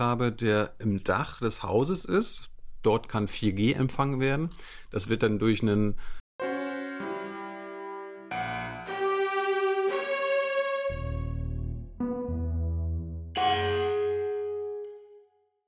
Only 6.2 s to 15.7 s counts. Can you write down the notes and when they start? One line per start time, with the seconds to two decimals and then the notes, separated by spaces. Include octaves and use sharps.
6.40 C#4 F#4 C5
7.00 G3 E4
8.31 A#1 F#5 D7
8.89 G4
9.89 C#5
10.90 D#1
12.00 B3
12.28 E2
13.37 G#4 F#5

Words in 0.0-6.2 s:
habe, der im Dach des Hauses ist. Dort kann 4G empfangen werden. Das wird dann durch einen